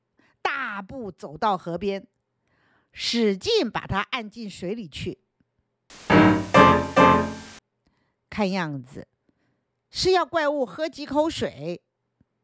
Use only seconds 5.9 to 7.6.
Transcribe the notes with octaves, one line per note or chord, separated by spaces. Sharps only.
A1 G2 D#3 F#3
F1 F2 C#3 F3 A3 C5 D5
F1 F2 C#3 F3 A3 C5 D5